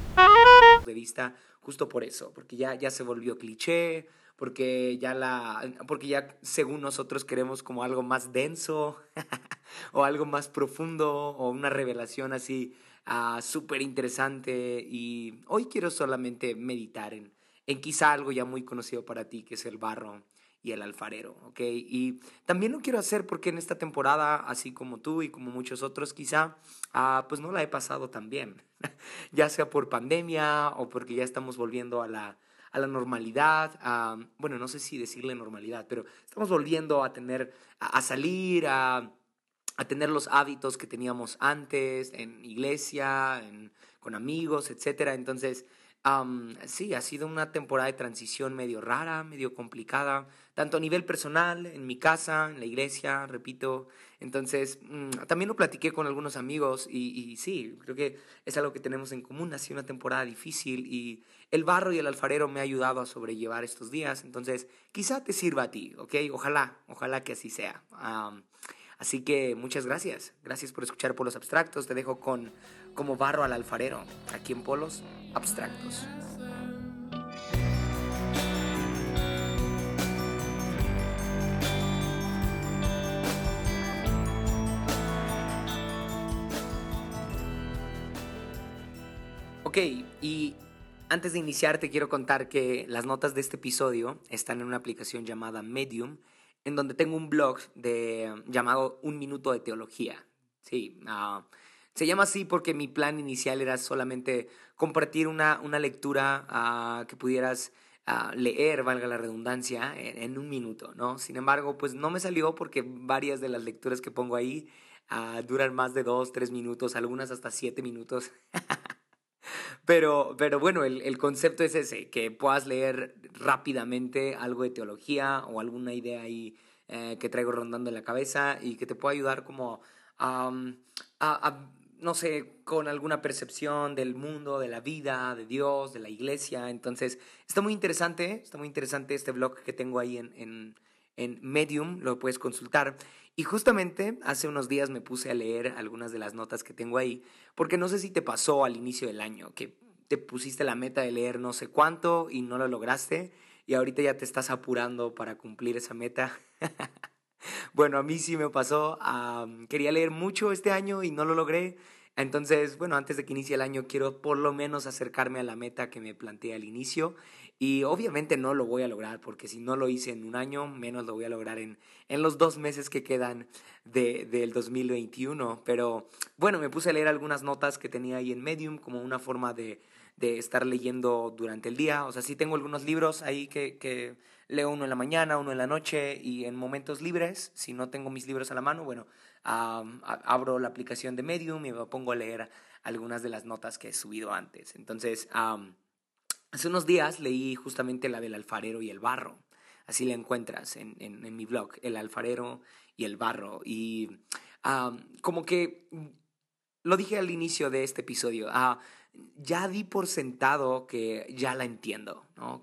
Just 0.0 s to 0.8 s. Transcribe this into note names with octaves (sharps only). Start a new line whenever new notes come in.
F#4
G#4
A#4
B4
A#4